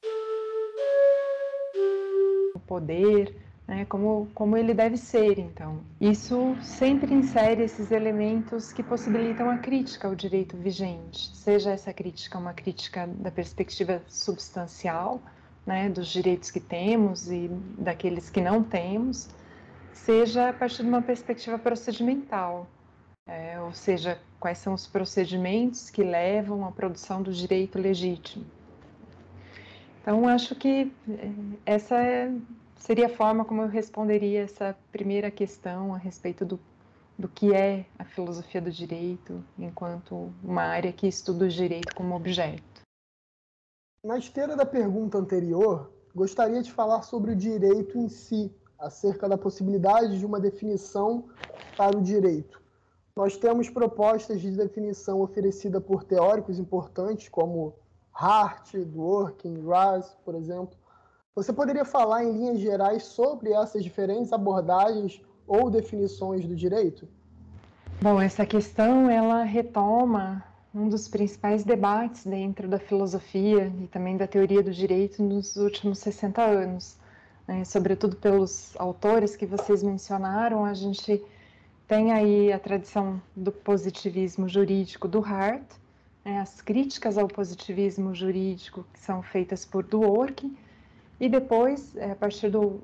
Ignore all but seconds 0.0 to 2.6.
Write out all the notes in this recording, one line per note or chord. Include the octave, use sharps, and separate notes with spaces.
A4
C#5
G4